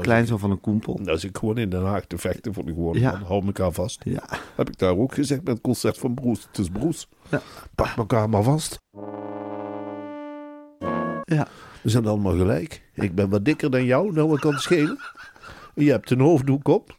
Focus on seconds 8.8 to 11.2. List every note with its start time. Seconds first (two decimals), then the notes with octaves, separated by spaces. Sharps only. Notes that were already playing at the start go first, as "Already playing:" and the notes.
8.96 G#2 D4
10.81 F2 E3 A#3 D#4 C#5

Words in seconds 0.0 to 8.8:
Klein zo van een koempel. En als ik gewoon in Den Haag te vechten voor de gewone Ja. man, hou elkaar vast. Ja. Heb ik daar ook gezegd met het concert van Broes. Het is Broes. Ja. Pak elkaar maar vast.